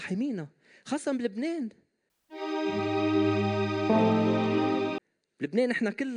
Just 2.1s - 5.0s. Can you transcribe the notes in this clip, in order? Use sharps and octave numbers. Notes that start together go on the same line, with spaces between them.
D#4 G4 D#6
G#2
A2 F3 A3 C4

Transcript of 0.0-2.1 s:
حمينا. خاصة بلبنان.